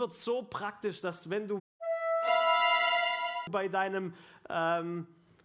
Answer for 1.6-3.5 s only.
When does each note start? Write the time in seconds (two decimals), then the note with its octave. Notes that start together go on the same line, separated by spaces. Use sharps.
1.82 E5
2.23 F5 B5